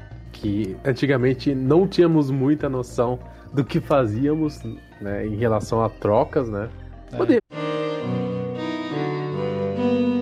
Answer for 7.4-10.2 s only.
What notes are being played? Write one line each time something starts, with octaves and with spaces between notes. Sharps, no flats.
D#3 D4 C5
F#2 B2 B3
D#4 E4
D3 F#4
G2 B4
A#3 B3